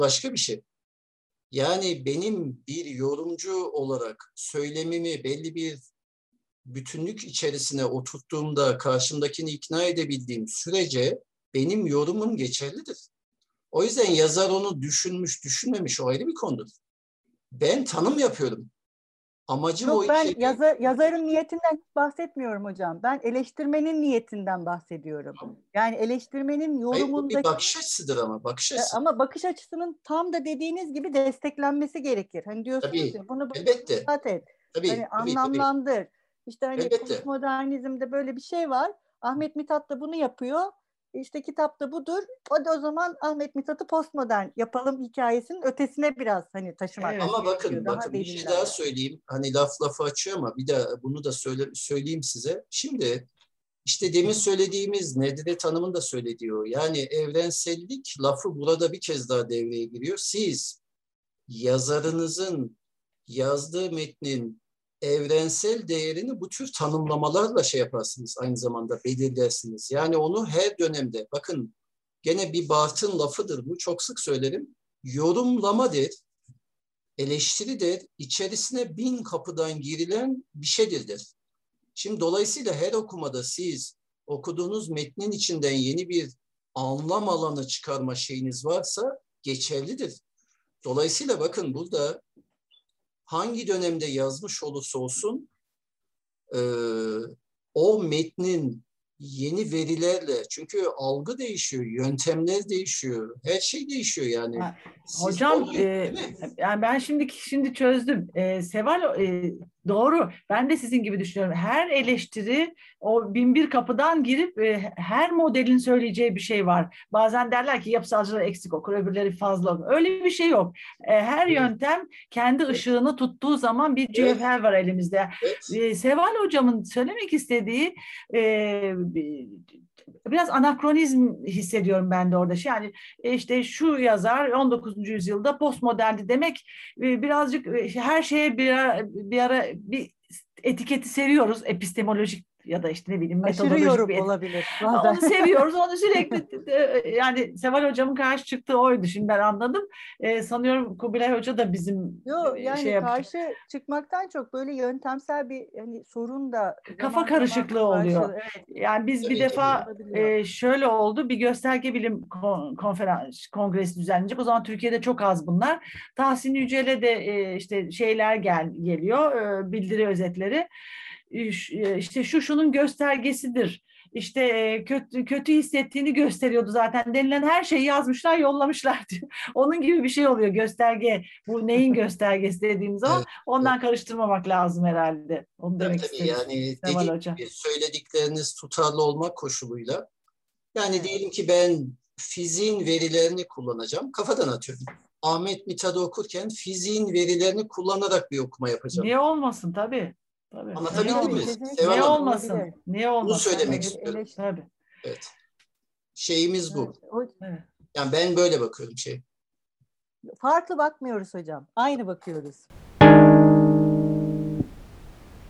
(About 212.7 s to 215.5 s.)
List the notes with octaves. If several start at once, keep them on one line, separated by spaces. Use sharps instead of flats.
D#3 G#3 D4 G#5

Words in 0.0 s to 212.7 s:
başka bir şey. Yani benim bir yorumcu olarak söylemimi belli bir bütünlük içerisine oturttuğumda karşımdakini ikna edebildiğim sürece benim yorumum geçerlidir. O yüzden yazar onu düşünmüş, düşünmemiş o ayrı bir konudur. Ben tanım yapıyorum. Amacım Yok, o ben iki... yazar, yazarın niyetinden bahsetmiyorum hocam. Ben eleştirmenin niyetinden bahsediyorum. Yani eleştirmenin yorumundaki... Hayır, bir bakış açısıdır ama bakış e, açısı. Ama bakış açısının tam da dediğiniz gibi desteklenmesi gerekir. Hani diyorsunuz tabii, ya bunu elbette. et. Tabii, hani tabii, anlamlandır. Tabii. İşte hani elbette. modernizmde böyle bir şey var. Ahmet Mithat da bunu yapıyor işte kitapta budur. O da o zaman Ahmet Mithat'ı postmodern yapalım hikayesinin ötesine biraz hani taşımak. Evet. Ama bakın daha bakın bir şey daha söyleyeyim. Hani laf lafı açıyor ama bir de bunu da söyle, söyleyeyim size. Şimdi işte demin söylediğimiz Nedire Tanım'ın da söylediği o. Yani evrensellik lafı burada bir kez daha devreye giriyor. Siz yazarınızın yazdığı metnin evrensel değerini bu tür tanımlamalarla şey yaparsınız aynı zamanda belirlersiniz. Yani onu her dönemde bakın gene bir Bart'ın lafıdır bu çok sık söylerim. Yorumlama der, eleştiri der, içerisine bin kapıdan girilen bir şeydir der. Şimdi dolayısıyla her okumada siz okuduğunuz metnin içinden yeni bir anlam alanı çıkarma şeyiniz varsa geçerlidir. Dolayısıyla bakın burada hangi dönemde yazmış olursa olsun e, o metnin yeni verilerle çünkü algı değişiyor, yöntemler değişiyor, her şey değişiyor yani. Ha, hocam onu, e, yani ben şimdi şimdi çözdüm. E, Seval e, Doğru. Ben de sizin gibi düşünüyorum. Her eleştiri o bin bir kapıdan girip e, her modelin söyleyeceği bir şey var. Bazen derler ki yapısalcılar eksik okur, öbürleri fazla okur. Öyle bir şey yok. E, her evet. yöntem kendi ışığını tuttuğu zaman bir cevher evet. var elimizde. Evet. E, Seval hocamın söylemek istediği e, biraz anakronizm hissediyorum ben de orada. Yani e, işte şu yazar 19. yüzyılda postmoderndi demek e, birazcık e, her şeye bir ara, bir ara bir etiketi seviyoruz epistemolojik ya da işte ne bileyim metodolojik yorum bir olabilir. Bazen. Onu seviyoruz. Onu sürekli yani Seval hocamın karşı çıktığı oydu. Şimdi ben anladım. Ee, sanıyorum Kubilay Hoca da bizim Yo, e, yani şey karşı yapacak. çıkmaktan çok böyle yöntemsel bir hani sorun da kafa karışıklığı oluyor. Evet. Yani biz Tabii bir defa e, şöyle oldu. Bir gösterge bilim konferans kongresi düzenlenecek. O zaman Türkiye'de çok az bunlar. Tahsin Yücel'e de e, işte şeyler gel geliyor. E, bildiri özetleri. E, işte şu şunun göstergesidir işte e, kötü kötü hissettiğini gösteriyordu zaten. Denilen her şeyi yazmışlar, yollamışlar diyor. Onun gibi bir şey oluyor gösterge. Bu neyin göstergesi dediğimiz zaman Evet. ondan karıştırmamak lazım herhalde. Onu demek Tabii istedim. yani Hocam. gibi söyledikleriniz tutarlı olmak koşuluyla. Yani Evet. diyelim ki ben fiziğin verilerini kullanacağım. Kafadan atıyorum. Ahmet Mithat'ı okurken fiziğin verilerini kullanarak bir okuma yapacağım. Niye olmasın tabii. Tabii. Olmasın? Kesinlikle. Seval Hanım. olmasın? Niye olmasın? söylemek Evet, istiyorum. eleş- Tabii. Evet. Şeyimiz bu. Evet, Evet. Yani ben böyle bakıyorum şey. farklı bakmıyoruz hocam. Aynı bakıyoruz.